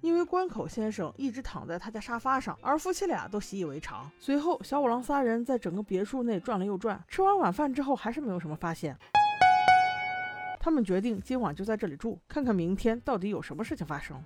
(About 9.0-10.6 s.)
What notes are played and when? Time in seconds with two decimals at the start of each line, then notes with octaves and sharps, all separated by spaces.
9.15 G#5
9.41 F#5
9.68 F#5